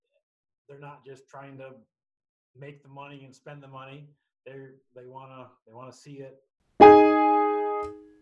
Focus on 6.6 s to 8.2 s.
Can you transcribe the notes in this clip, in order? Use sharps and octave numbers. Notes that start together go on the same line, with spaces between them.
D#4 G#4 G#5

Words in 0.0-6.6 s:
they're not just trying to make the money and spend the money. They're, they want to, they want to see it